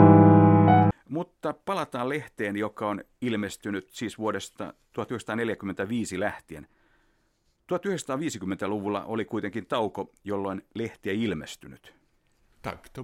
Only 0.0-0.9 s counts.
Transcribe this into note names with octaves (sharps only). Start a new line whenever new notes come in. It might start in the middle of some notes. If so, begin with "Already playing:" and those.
Already playing: G#2 E3 G3
F#5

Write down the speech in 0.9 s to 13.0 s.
mutta palataan lehteen, joka on ilmestynyt siis vuodesta 1945 lähtien– 1950-luvulla oli kuitenkin tauko, jolloin lehti ei ilmestynyt. Tak, to